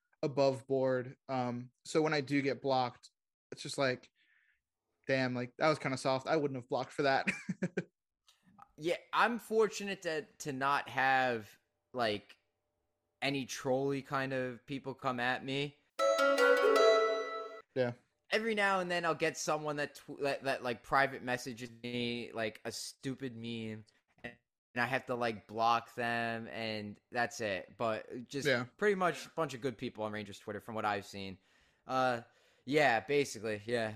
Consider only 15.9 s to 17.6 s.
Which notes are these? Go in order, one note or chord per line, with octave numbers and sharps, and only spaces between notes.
C#5 E5
C#4 C#5
C#4 B4
C#4
G#4
A4
E5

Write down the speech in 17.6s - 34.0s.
Yeah. Every now and then I'll get someone that tw- that, that like private messages me like a stupid meme and I have to like block them and that's it. But just yeah. pretty much a bunch of good people on Rangers Twitter from what I've seen. Uh yeah, basically. Yeah,